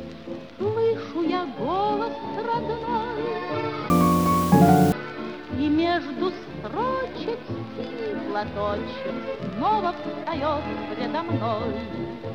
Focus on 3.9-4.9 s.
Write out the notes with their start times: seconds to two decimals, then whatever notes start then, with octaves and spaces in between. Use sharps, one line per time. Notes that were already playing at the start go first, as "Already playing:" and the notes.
Already playing: F2 F3 B3 D4 D6
4.01 C#6
4.26 C#6
4.52 F#2 D3 F3 G#5
4.61 F5
4.68 F#5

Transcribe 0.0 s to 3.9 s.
Слышу я голос родной,